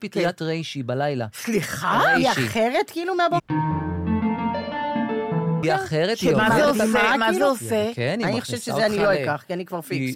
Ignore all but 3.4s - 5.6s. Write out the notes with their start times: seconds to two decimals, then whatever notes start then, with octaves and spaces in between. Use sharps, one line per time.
3.50 D#3
3.71 F2
4.07 A3
4.22 A#3
4.38 A#3
4.54 D5
4.72 D4
4.96 A#3
5.09 A4
5.31 E3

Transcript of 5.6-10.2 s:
היא אחרת, היא עושה? מה זה? עושה? כן, היא אני מכניסה חושבת שזה אותך אני לא ל- אקח, כי אני כבר פיקס